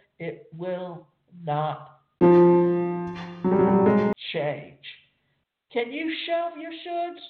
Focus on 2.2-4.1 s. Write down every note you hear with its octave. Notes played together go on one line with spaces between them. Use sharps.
F3
F#3
G3
F#3
G3
F#3
G#3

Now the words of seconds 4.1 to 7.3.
change. Can you shove your shoulds?